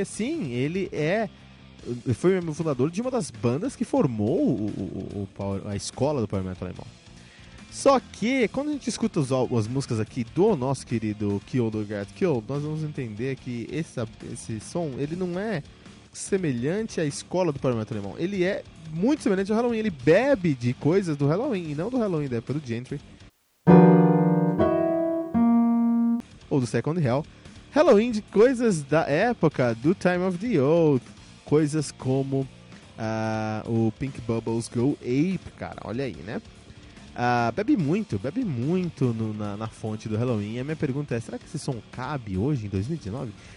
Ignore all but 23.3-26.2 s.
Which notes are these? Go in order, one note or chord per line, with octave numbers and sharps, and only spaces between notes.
D#3 F3 G3 D4 F#4 B4
E4 F#4 D#5 E5
A#3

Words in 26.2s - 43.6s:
ou do Second Hell. Halloween de coisas da época do Time of the Oath. Coisas como uh, o Pink Bubbles Go Ape, cara. Olha aí, né? Uh, bebe muito, bebe muito no, na, na, fonte do Halloween. E a minha pergunta é: será que esse som cabe hoje, em 2019?